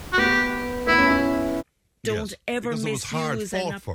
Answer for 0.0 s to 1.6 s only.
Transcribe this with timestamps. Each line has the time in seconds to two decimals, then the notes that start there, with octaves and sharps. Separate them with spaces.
0.13 F#4
0.18 B3 G4
0.87 B3 E4
0.98 C#4
1.10 E4